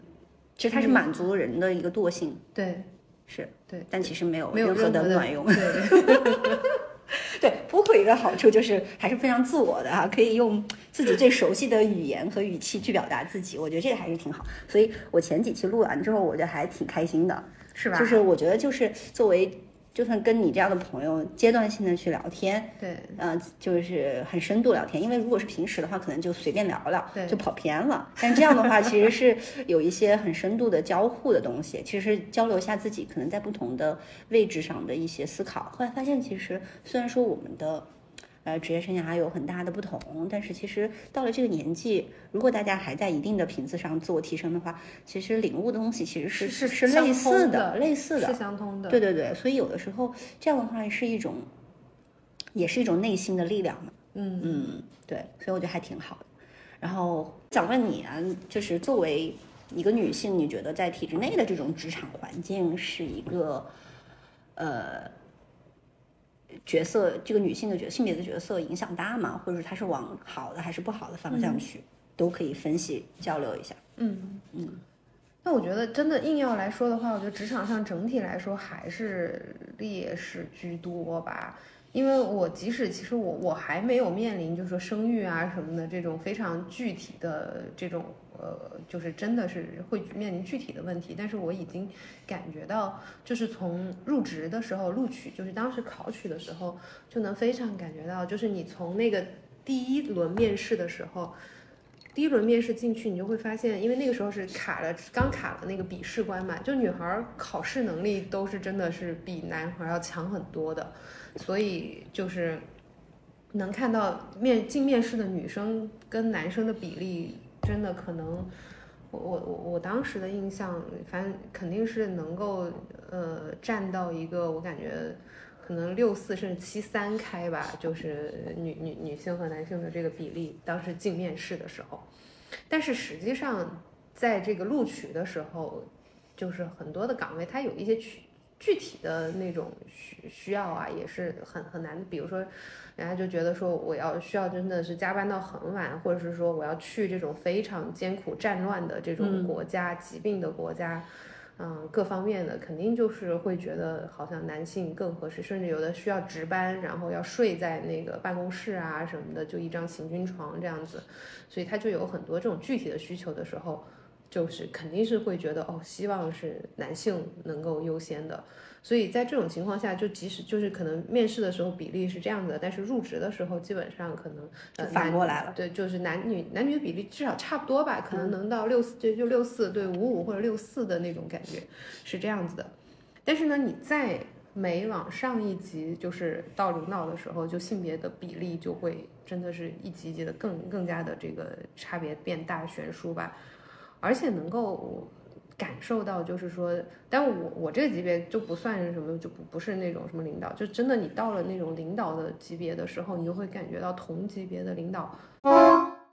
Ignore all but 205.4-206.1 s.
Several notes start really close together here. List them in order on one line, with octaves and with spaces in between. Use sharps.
C#4 E4 F4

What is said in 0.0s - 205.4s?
其实它是满足人的一个惰性，对是对，但其实没有没有任何的的卵用。对，对，播客有一个好处就是还是非常自我的哈、可以用自己最熟悉的语言和语气去表达自己，我觉得这个还是挺好。所以我前几期录完之后，我觉得还挺开心的。是吧？就是我觉得就是作为，就算跟你这样的朋友阶段性的去聊天，对呃，就是很深度聊天。因为如果是平时的话，可能就随便聊聊，对就跑偏了。但这样的话， 其实是有一些很深度的交互的东西，其实交流一下自己可能在不同的位置上的一些思考。后来发现，其实虽然说我们的。呃，职业生涯有很大的不同，但是其实到了这个年纪，如果大家还在一定的频次上自我提升的话，其实领悟的东西其实是是是类似通的类似的是，相通的。对对对，所以有的时候这样的话是一种，也是一种内心的力量嘛。嗯嗯，对，所以我觉得还挺好的。然后想问你啊，就是作为一个女性，你觉得在体制内的这种职场环境是一个呃角色，这个女性的角性别的角色影响大吗？或者说它是往好的还是不好的方向去，都可以分析交流一下。嗯嗯。那我觉得真的硬要来说的话，我觉得职场上整体来说还是劣势居多吧。因为我即使其实我我还没有面临就是说生育啊什么的这种非常具体的这种呃，就是真的是会面临具体的问题，但是我已经感觉到，就是从入职的时候录取，就是当时考取的时候，就能非常感觉到，就是你从那个第一轮面试的时候。第一轮面试进去，你就会发现，因为那个时候是卡了，刚卡了那个笔试关嘛，就女孩考试能力都是真的是比男孩要强很多的，所以就是能看到面进面试的女生跟男生的比例，真的可能，我我我我当时的印象，反正肯定是能够呃占到一个我感觉。可能六四甚至七三开吧，就是女女女性和男性的这个比例，当时进面试的时候，但是实际上在这个录取的时候，就是很多的岗位它有一些具具体的那种需需要啊，也是很很难。比如说，人家就觉得说我要需要真的是加班到很晚，或者是说我要去这种非常艰苦战乱的这种国家、疾病的国家。嗯，各方面的肯定就是会觉得好像男性更合适，甚至有的需要值班，然后要睡在那个办公室啊什么的，就一张行军床这样子，所以他就有很多这种具体的需求的时候，就是肯定是会觉得哦，希望是男性能够优先的。所以在这种情况下，就即使就是可能面试的时候比例是这样的，但是入职的时候基本上可能反过来了对，就是男女男女比例至少差不多吧，可能能到六四就就六四对五五或者六四的那种感觉是这样子的。但是呢，你在每往上一级，就是到领导的时候，就性别的比例就会真的是一级一级的更更加的这个差别变大悬殊吧，而且能够。感受到就是说，但我我这个级别就不算是什么，就不不是那种什么领导，就真的你到了那种领导的级别的时候，你就会感觉到同级别的领导，